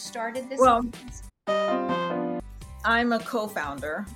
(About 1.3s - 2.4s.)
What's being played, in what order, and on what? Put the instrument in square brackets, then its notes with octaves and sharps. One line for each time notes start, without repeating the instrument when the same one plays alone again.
[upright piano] G3 [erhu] D#5
[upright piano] C4 F4
[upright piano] F3 [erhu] C5
[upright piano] B3 D4 F4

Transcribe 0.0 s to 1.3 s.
started this. Well,